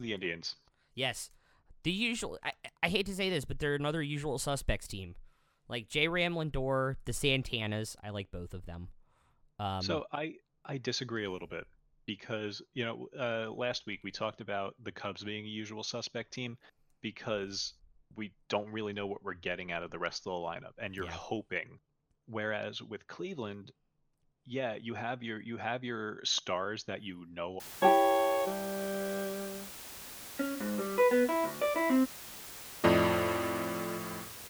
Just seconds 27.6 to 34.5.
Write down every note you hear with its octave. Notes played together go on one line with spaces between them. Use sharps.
E4 G4 C#5 A5
G3
C#4
G#2
G3
B4
B3
E4
D2
D5
E4
C4
F2 A2 F4 D5 D#5